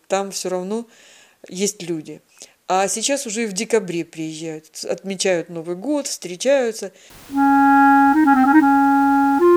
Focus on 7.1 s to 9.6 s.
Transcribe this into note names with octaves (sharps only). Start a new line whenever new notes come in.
C#4
D#4
C#4
C4
C#4
D#4
C#4
F4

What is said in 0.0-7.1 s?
там все равно есть люди. А сейчас уже и в декабре приезжают, отмечают Новый год, встречаются